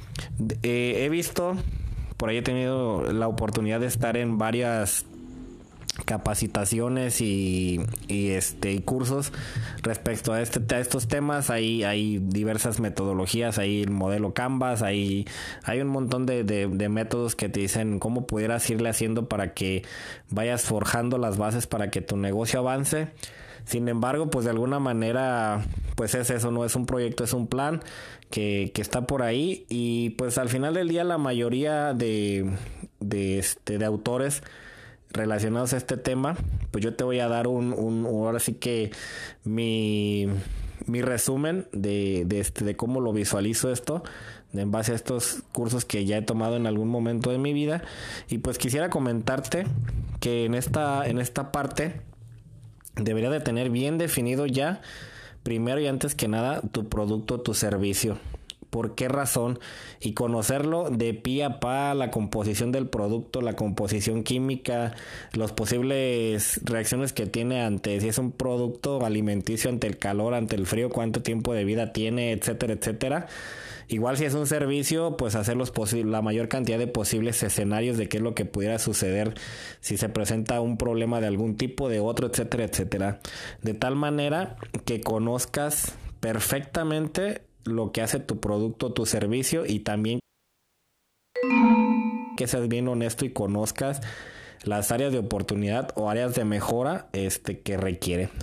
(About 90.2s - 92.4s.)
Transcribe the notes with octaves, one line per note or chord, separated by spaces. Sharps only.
B4
C4
A#3
A3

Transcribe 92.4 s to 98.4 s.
que seas bien honesto y conozcas las áreas de oportunidad o áreas de mejora este que requiere.